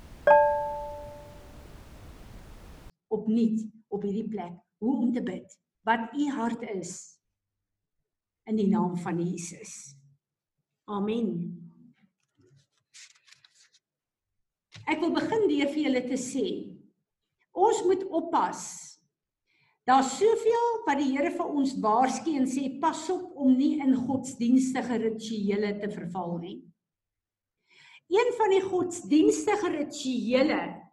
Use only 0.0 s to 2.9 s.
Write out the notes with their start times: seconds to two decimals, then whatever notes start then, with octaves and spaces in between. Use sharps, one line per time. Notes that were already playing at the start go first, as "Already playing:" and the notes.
0.27 D5 A5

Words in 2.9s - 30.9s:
opnuut op hierdie plek hoe om te bid, wat u hart is in die naam van Jesus. Amen. Ek wil begin deur vir julle te sê ons moet oppas. Daar's soveel wat die Here vir ons waarsku en sê pas op om nie in godsdienstige rituele te verval nie. Een van die godsdienstige rituele